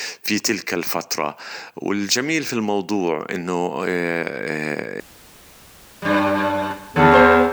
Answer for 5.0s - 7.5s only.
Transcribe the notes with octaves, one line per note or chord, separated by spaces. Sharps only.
F#2 G3
E2 D3 A4
B3 C5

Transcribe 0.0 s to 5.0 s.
في تلك الفترة. والجميل في الموضوع إنه آه،